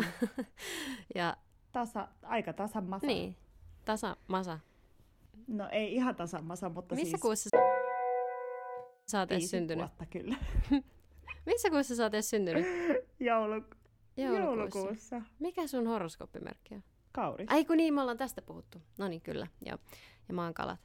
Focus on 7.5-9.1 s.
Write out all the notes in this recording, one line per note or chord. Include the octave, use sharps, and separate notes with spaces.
B4 C5 F#5 B5